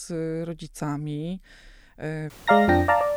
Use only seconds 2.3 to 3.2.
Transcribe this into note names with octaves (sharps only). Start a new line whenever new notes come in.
G#3 D5 F5 A#5 A#6
F2 F3 D4 G5 A#6
D5 F5 A5 A#5
D5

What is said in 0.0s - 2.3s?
z rodzicami, e,